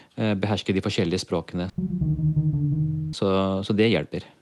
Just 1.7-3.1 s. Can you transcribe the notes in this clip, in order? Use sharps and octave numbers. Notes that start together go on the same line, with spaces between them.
F#3
F3
D2 D#3
D#3
D3 D#3
D3
F1 D#3